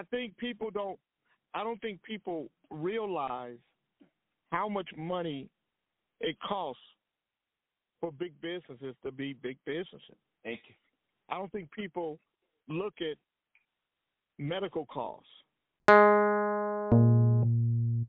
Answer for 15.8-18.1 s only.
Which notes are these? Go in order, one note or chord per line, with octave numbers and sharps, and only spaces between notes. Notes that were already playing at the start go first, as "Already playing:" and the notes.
G#3
A#2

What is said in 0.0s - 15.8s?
I think people don't. I don't think people realize how much money it costs for big businesses to be big businesses. Thank you. I don't think people look at medical costs,